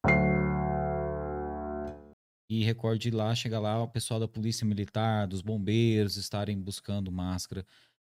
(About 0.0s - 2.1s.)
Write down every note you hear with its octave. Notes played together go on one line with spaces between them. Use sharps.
D2 F#3 F#4 C7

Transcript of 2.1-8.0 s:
E recorde lá, chega lá, o pessoal da Polícia Militar, dos bombeiros estarem buscando máscara.